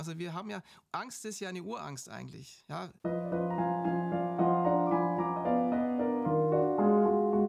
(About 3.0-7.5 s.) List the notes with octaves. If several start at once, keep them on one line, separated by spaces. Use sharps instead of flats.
F3 B4 D#5
D5
F3 B4 D#5
A#5
F3 F5 G#5
F3 F5 G#5
F3 D5 F5
F3 D#5 F#5
D4 F#5 A#5
D6
F3 G#5 B5
F3 A#5 D6
D#5
B3 D5 F5
B3 B4 D#5
D4 A#4 D5
D#3 F4
D4 F#4
G#3 F4 G#4
F4
G#3 F#4
G#3 F#4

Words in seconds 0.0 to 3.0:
Also wir haben ja, Angst ist ja eine Urangst eigentlich, ja,